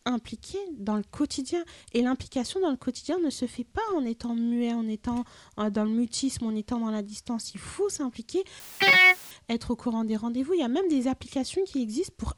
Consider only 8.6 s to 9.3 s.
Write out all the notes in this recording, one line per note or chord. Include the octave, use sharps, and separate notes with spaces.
G4
C#5
F#4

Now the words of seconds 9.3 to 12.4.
être au courant des rendez-vous. Il y a même des applications qui existent pour